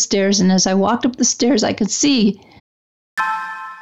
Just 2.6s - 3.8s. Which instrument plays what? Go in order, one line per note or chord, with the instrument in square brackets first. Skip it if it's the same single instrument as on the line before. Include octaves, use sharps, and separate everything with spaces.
[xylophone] A5 C6 E6 G6 A6